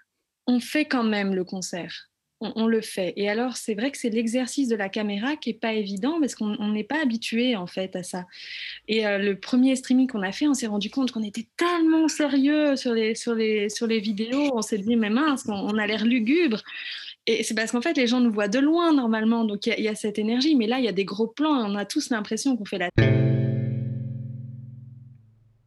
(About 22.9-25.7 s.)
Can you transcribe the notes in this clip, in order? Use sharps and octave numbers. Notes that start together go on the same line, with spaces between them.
A2 C3